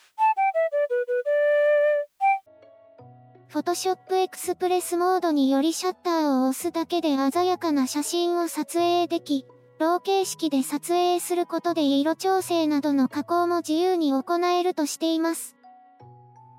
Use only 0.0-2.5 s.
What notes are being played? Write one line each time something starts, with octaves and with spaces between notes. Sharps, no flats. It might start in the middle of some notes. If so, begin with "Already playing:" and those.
A5
G5
E5
D5
B4
B4
D5
G5